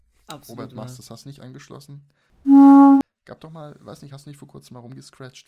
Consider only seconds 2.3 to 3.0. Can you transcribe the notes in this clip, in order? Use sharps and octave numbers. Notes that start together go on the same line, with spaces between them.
C#4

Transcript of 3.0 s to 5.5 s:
Gab doch mal, weiß nicht, hast du nicht vor kurzem mal rumgescratcht?